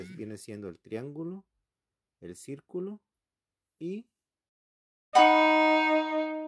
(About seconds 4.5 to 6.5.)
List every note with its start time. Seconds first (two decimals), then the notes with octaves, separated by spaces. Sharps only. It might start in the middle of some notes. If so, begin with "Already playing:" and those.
5.15 D#4 F#5 B5 C#6